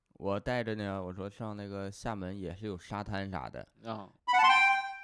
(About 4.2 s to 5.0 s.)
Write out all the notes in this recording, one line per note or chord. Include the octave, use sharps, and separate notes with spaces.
B5
F#5
A5
C6
G5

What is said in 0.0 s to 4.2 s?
我带着呢，我说上那个厦门也是有沙滩啥的，啊。